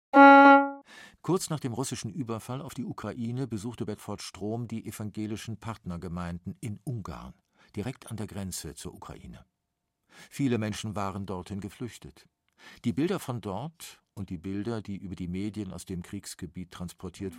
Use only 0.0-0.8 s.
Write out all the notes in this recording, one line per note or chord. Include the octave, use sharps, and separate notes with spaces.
C#4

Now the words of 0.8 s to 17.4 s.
Kurz nach dem russischen Überfall auf die Ukraine besuchte Bedford Strom die evangelischen Partnergemeinden in Ungarn, direkt an der Grenze zur Ukraine. Viele Menschen waren dorthin geflüchtet. Die Bilder von dort und die Bilder, die über die Medien aus dem Kriegsgebiet transportiert